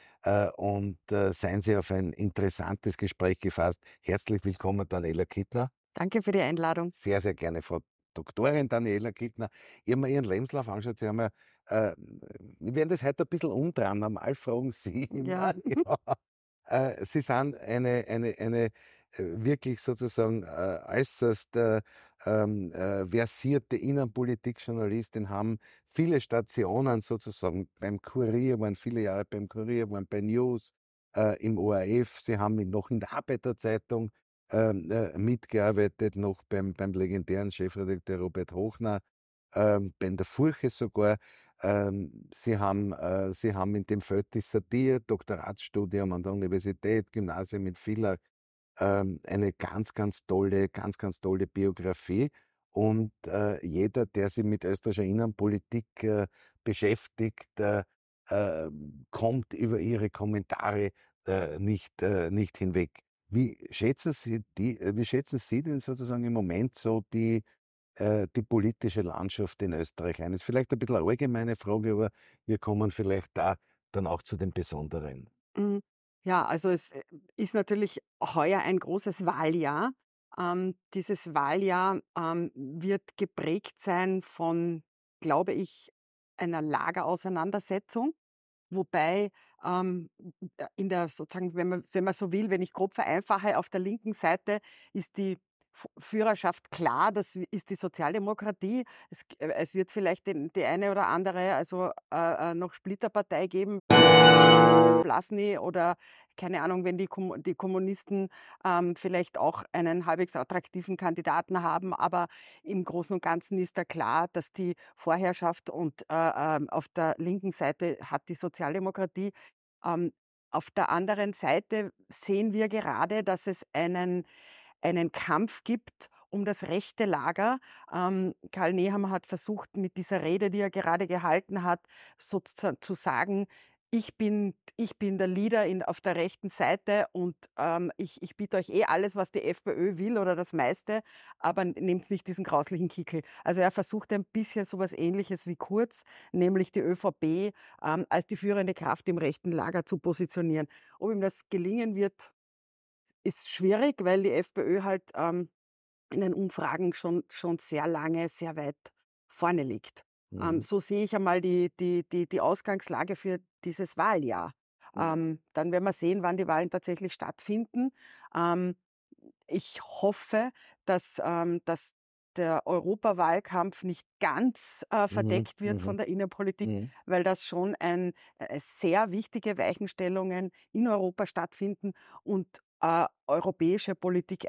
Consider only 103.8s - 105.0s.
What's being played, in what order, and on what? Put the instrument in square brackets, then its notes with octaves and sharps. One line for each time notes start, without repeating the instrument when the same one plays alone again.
[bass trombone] A#2 [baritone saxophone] D3 [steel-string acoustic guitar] E3 [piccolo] F#5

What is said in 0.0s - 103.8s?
äh, und äh, seien Sie auf ein interessantes Gespräch gefasst. Herzlich willkommen, Daniela Kittner. Danke für die Einladung. Sehr, sehr gerne, Frau Doktorin Daniela Kittner. Ich habe mir Ihren Lebenslauf angeschaut. Sie haben ja, äh, wir werden das heute ein bisschen umdrehen. Normal fragen Sie. Ja. ja. Äh, Sie sind eine, eine, eine äh, wirklich sozusagen äh, äußerst äh, ähm, äh, versierte Innenpolitikjournalistin, haben viele Stationen sozusagen beim Kurier, waren viele Jahre beim Kurier, waren bei News, äh, im ORF. Sie haben noch in der Arbeiterzeitung ähm, äh, mitgearbeitet, noch beim, beim legendären Chefredakteur Robert Hochner, ähm, bei der Furche sogar. Ähm, sie haben, äh, sie haben in dem Feld dissertiert, Doktoratsstudium an der Universität, Gymnasium in Villach, ähm, eine ganz, ganz tolle, ganz, ganz tolle Biografie. Und äh, jeder, der sich mit österreichischer Innenpolitik äh, beschäftigt, äh, äh, kommt über ihre Kommentare äh, nicht, äh, nicht hinweg. Wie schätzen Sie die, äh, wie schätzen Sie denn sozusagen im Moment so die, äh, die politische Landschaft in Österreich ein? ist vielleicht ein bisschen eine allgemeine Frage, aber wir kommen vielleicht da dann auch zu den Besonderen. Mhm. Ja, also es äh, ist natürlich heuer ein großes Wahljahr. Ähm, dieses Wahljahr ähm, wird geprägt sein von, glaube ich, einer Lagerauseinandersetzung. Wobei ähm, in der sozusagen, wenn man, wenn man so will, wenn ich grob vereinfache, auf der linken Seite ist die Führerschaft klar, das ist die Sozialdemokratie. Es, es wird vielleicht die, die eine oder andere also äh, äh noch Splitterpartei geben,